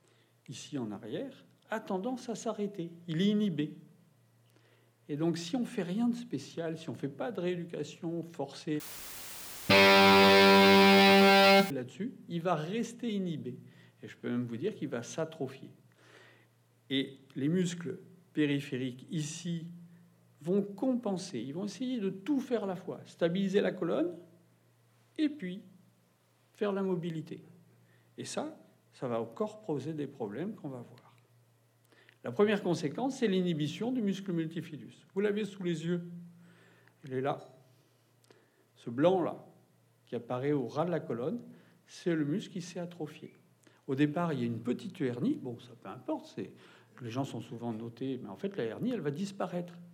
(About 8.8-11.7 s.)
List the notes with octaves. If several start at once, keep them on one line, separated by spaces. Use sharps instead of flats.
G3 D4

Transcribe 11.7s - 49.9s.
là-dessus, il va rester inhibé. Et je peux même vous dire qu'il va s'atrophier. Et les muscles périphériques ici vont compenser. Ils vont essayer de tout faire à la fois, stabiliser la colonne et puis faire la mobilité. Et ça, ça va encore poser des problèmes qu'on va voir. La première conséquence, c'est l'inhibition du muscle multifidus. Vous l'avez sous les yeux. Il est là. Ce blanc-là, qui apparaît au ras de la colonne, c'est le muscle qui s'est atrophié. Au départ, il y a une petite hernie. Bon, ça peu importe. Les gens sont souvent notés, mais en fait, la hernie, elle va disparaître.